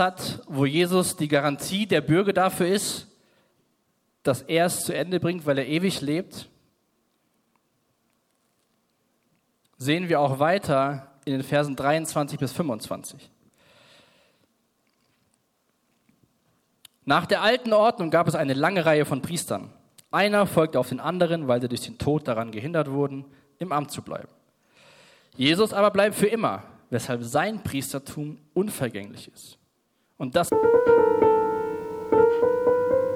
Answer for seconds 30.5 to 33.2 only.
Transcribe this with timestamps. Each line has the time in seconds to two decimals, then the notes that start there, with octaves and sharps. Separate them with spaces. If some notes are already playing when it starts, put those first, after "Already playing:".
30.52 A4
30.63 A#4
30.74 B4
30.87 A#4
30.98 A4
31.22 A4
32.12 A4
32.18 A#4
32.42 B4
32.67 B4
32.91 C5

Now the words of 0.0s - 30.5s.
hat, wo Jesus die Garantie der Bürger dafür ist, dass er es zu Ende bringt, weil er ewig lebt, sehen wir auch weiter in den Versen 23 bis 25. Nach der alten Ordnung gab es eine lange Reihe von Priestern. Einer folgte auf den anderen, weil sie durch den Tod daran gehindert wurden, im Amt zu bleiben. Jesus aber bleibt für immer, weshalb sein Priestertum unvergänglich ist. Und das